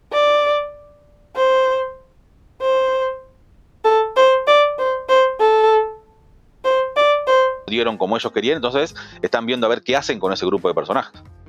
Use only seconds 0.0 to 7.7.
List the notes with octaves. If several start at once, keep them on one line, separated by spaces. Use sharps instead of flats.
D5
C5
C5
A4
C5
D5
C5
C5
A4
C5
D5
C5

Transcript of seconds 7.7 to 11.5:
dieron como ellos querían, entonces están viendo a ver qué hacen con ese grupo de personajes.